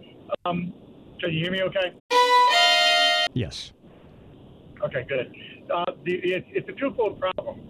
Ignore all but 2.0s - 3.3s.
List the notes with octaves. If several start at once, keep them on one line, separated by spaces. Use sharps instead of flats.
B4 B5
D#5 F5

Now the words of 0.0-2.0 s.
Um, can you hear me okay?